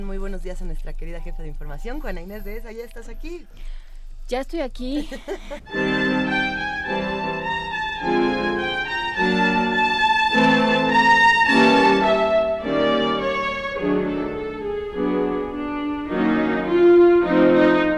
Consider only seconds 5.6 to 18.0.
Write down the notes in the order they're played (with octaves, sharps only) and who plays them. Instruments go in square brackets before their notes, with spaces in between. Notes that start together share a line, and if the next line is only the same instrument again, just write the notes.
[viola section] D#3 G3 C4 A5
G5
G#5
E3 G3 C4 A5
A#5
A5
D3 F3 G#3 C4 G#5
G5
A#5
F#3 A#3 D4 A5
A5
E3 A3 C4
A#5
E3 G3 A#3 C#4 A5
E5
D#3 G3 A#3 C#4 D5
C#5
D#3 F#3 A3 D4 G#4
A4
A4
G#4
F#3 B3 D4
D4
D#3 F#3 A#3 C#4 D#4
F4
F3 A3 C4 D#4
D#4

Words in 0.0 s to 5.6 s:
Muy buenos días a nuestra querida jefa de información, Juana Inés de esa. ¿Ya estás aquí? Ya estoy aquí.